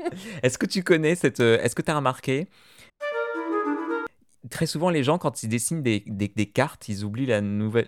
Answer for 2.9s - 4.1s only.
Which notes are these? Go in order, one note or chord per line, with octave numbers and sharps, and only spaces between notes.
D5
A#4
E4
G#4
D4
E4
A#4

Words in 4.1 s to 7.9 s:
Très souvent, les gens, quand ils dessinent des, des- des cartes, ils oublient la Nouvelle-